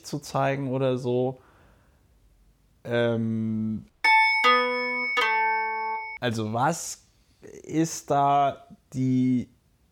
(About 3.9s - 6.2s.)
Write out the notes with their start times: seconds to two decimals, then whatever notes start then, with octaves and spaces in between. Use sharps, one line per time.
4.04 A5 C#7
4.44 B3
5.17 A3 B3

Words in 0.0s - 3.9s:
zu zeigen oder so. Ähm,